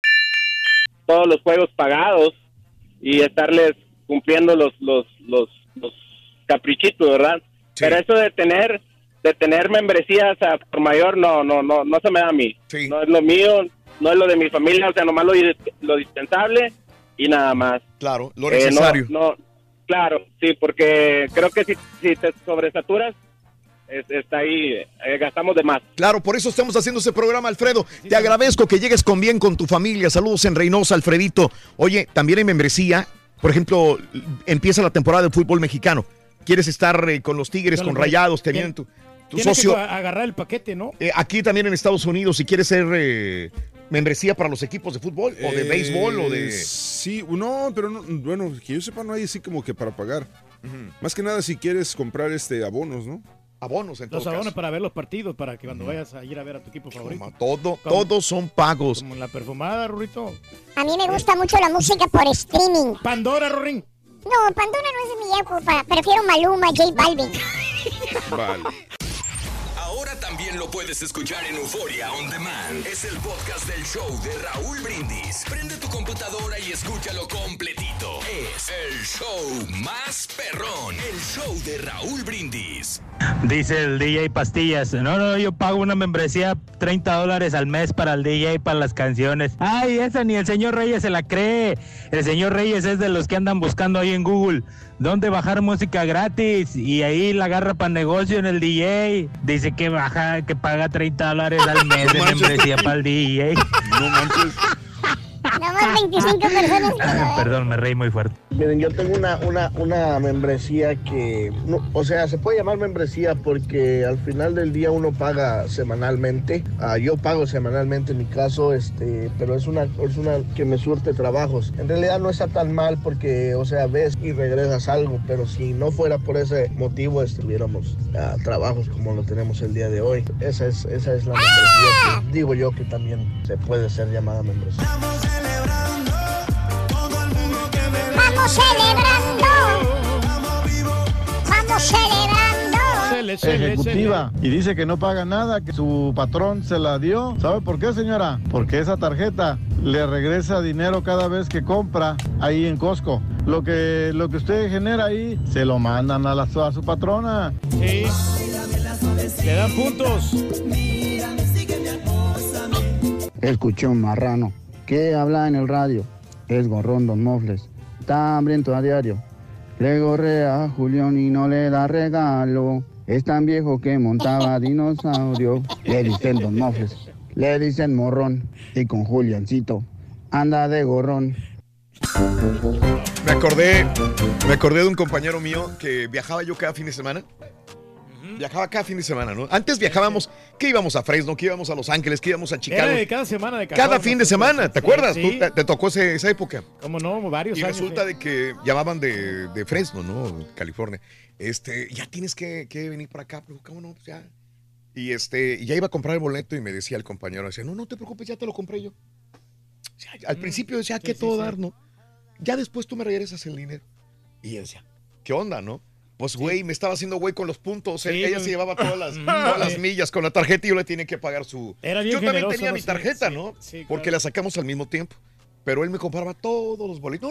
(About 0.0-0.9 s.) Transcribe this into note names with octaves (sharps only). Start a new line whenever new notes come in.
A6 D7 F7
A6 D7 F7
A6 D7 G7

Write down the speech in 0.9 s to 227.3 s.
todos los juegos pagados y estarles cumpliendo los los los, los caprichitos, ¿verdad? Pero eso de tener de tener membresías a por mayor no no no no se me da a mí. No es lo mío, no es lo de mi familia, o sea, nomás lo, lo dispensable y nada más. Claro, lo Eh, no- necesario. no, claro, sí, porque creo que si, si te sobresaturas es- está ahí, eh, gastamos de más. Claro, por eso estamos haciendo ese programa, Alfredo. Te agradezco que llegues con bien con tu familia. Saludos en Reynosa, Alfredito. Oye, también hay membresía. Por ejemplo, empieza la temporada de fútbol mexicano. ¿Quieres estar eh, con los Tigres, con Rayados? Te vienen tu, socio. que agarrar el paquete, ¿no? Eh, aquí también en Estados Unidos, si quieres ser eh, membresía para los equipos de fútbol o de Eh, béisbol o de... Sí, no, pero no, bueno, que yo sepa, no hay así como que para pagar. Más que nada si quieres comprar este abonos, ¿no? Abonos, en Los todo abonos caso. para ver los partidos, para que cuando vayas a ir a ver a tu equipo favorito. Todo, Como- todos son pagos. Como la perfumada, Rurito. A mí me gusta mucho la música por streaming. Pandora, Rorín. No, Pandora no es de mi época. Prefiero Maluma, J Balvin. Vale. Lo puedes escuchar en Euforia On Demand. Es el podcast del show de Raúl Brindis. Prende tu computadora y escúchalo completito es el show más perrón, el show de Raúl Brindis. Dice el DJ Pastillas, no, no, yo pago una membresía 30 dólares al mes para el DJ, para las canciones. Ay, esa ni el señor Reyes se la cree. El señor Reyes es de los que andan buscando ahí en Google dónde bajar música gratis y ahí la agarra para negocio en el DJ. Dice que baja, que paga 30 dólares al mes de membresía para el DJ. No manches. Nomás 25 personas. Perdón, me reí muy fuerte. Miren, yo tengo una, una, una membresía que, no, o sea, se puede llamar membresía porque al final del día uno paga semanalmente. Ah, yo pago semanalmente en mi caso, este, pero es una, es una que me surte trabajos. En realidad no está tan mal porque, o sea, ves y regresas algo, pero si no fuera por ese motivo, estuviéramos a trabajos como lo tenemos el día de hoy. Esa es, esa es la membresía que digo yo que también se puede ser llamada membresía. Vamos celebrando. Vamos celebrando. Ejecutiva y dice que no paga nada, que su patrón se la dio. ¿Sabe por qué, señora? Porque esa tarjeta le regresa dinero cada vez que compra ahí en Costco. Lo que, lo que usted genera ahí se lo mandan a, la, a su patrona. Sí. Le dan puntos. Escuché un marrano que habla en el radio. Es gorrón Don Mofles. Está hambriento a diario. Le gorrea a Julián y no le da regalo. Es tan viejo que montaba dinosaurio. Le dicen Don Mofles. Le dicen morrón. Y con Juliancito anda de gorrón. Me acordé, me acordé de un compañero mío que viajaba yo cada fin de semana. Viajaba cada fin de semana, ¿no? Antes viajábamos, que íbamos a Fresno, que íbamos a Los Ángeles, que íbamos a Chicago. Era de cada semana de Cada fin de semana, ¿te Sí, acuerdas? sí. Tú te, te tocó ese- esa época. Como no, varios Y años. resulta sí. de que llamaban de, de Fresno, ¿no? California. Este, ya tienes que, que venir para acá, pero ¿cómo no? Pues ya. Y este, y ya iba a comprar el boleto y me decía el compañero, decía, no, no te preocupes, ya te lo compré yo. O sea, al principio decía, que todo dar, ¿no? Ya después tú me regresas el dinero. Y decía, ¿qué onda, no? Pues, güey, me estaba haciendo güey con los puntos. Sí, Ella se llevaba todas las, todas las Sí. millas con la tarjeta y yo le tenía que pagar su. Era bien yo también tenía mi tarjeta, ¿no? sí, Porque claro. la sacamos al mismo tiempo. Pero él me compraba todos los boletos.